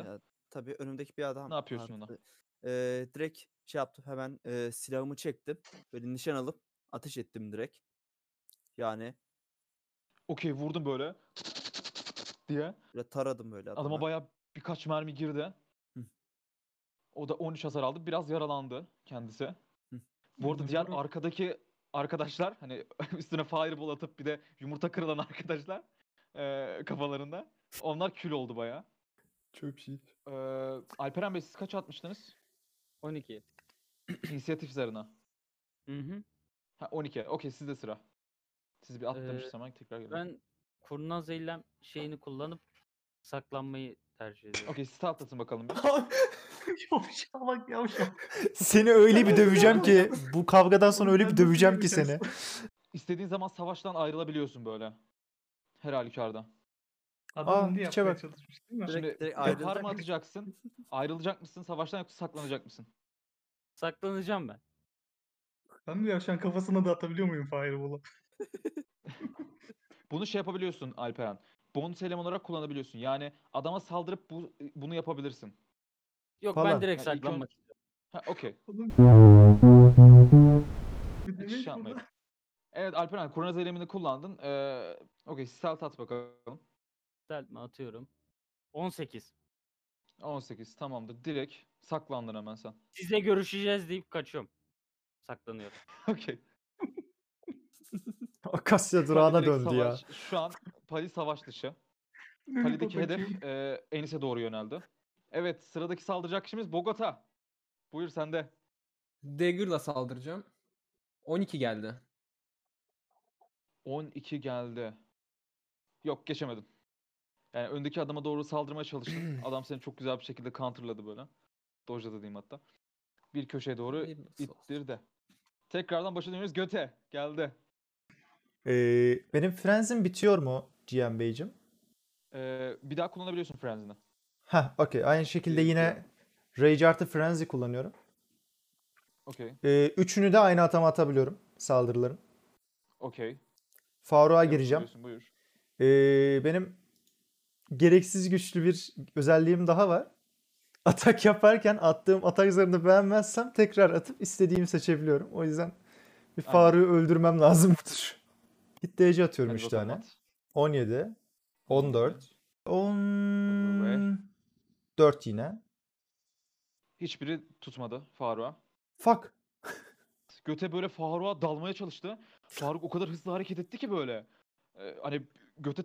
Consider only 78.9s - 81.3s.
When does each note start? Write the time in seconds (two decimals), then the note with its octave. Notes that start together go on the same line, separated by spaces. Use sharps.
78.98 B2
79.12 A2
79.26 G#2
79.63 B2
79.98 B2
80.32 D3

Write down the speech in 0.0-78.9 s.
Ya, Tabii önümdeki bir adam Ne yapıyorsun ona? vardı. Ee, direkt şey yaptım hemen e, silahımı çektim. Böyle nişan alıp ateş ettim direkt. Yani Okey vurdum böyle. diye. böyle taradım böyle adama. Adama baya birkaç mermi girdi. Hı. O da 13 hasar aldı. Biraz yaralandı kendisi. Hı. Bu arada diğer arkadaki arkadaşlar hani üstüne fireball atıp bir de yumurta kırılan arkadaşlar eee, kafalarında. Onlar kül oldu baya. Çok iyi. Eee Alperen Bey siz kaç atmıştınız? 12. İnisiyatif zarına. Hı hı. Ha 12. Okey sizde sıra. Siz bir at Ee, hemen tekrar gelin. Ben kurnaz eylem şeyini kullanıp saklanmayı tercih ediyorum. Okey siz atlatın bakalım bir. Yavşak bak yavşak. Seni öyle bir döveceğim ki bu kavgadan sonra öyle bir döveceğim ki seni. İstediğin zaman savaştan ayrılabiliyorsun böyle. Her halükarda. Adam Aa, yapmaya bak. çalışmış değil mi? Direkt- Şimdi direkt ayrılacak mı atacaksın? Ayrılacak mısın savaştan yoksa saklanacak mısın? Saklanacağım ben. Ben de yavşan kafasına da atabiliyor muyum Fireball'u? Bunu şey yapabiliyorsun Alperen. Bonus eleman olarak kullanabiliyorsun. Yani adama saldırıp bu, bunu yapabilirsin. Yok Falan. ben direkt ilk saklanmak istiyorum. Ha okey. Oğlum